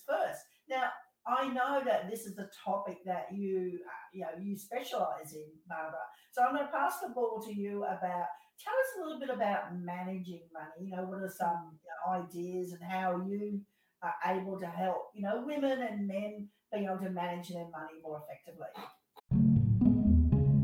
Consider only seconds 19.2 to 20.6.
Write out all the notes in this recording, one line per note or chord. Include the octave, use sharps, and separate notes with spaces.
C#3 F#3 A3
A2
G#3 B3
D#2
C#3 G#3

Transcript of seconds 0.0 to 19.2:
first. Now, I know that this is a topic that you, uh, you know, you specialize in, Barbara. So I'm going to pass the ball to you about. Tell us a little bit about managing money. You know, what are some ideas and how you are able to help, you know, women and men being able to manage their money more effectively.